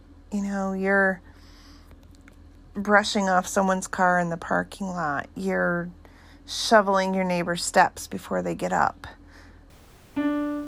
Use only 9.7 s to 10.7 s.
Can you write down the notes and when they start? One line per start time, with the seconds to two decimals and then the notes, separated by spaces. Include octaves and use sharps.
10.16 D4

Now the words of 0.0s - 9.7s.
You know, you're brushing off someone's car in the parking lot. You're shoveling your neighbor's steps before they get up,